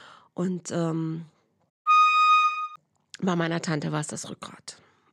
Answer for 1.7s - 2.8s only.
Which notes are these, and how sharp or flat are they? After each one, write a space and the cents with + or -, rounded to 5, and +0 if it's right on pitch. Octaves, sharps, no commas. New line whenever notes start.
D#6 +0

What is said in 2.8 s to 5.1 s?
bei meiner Tante war es das Rückgrat.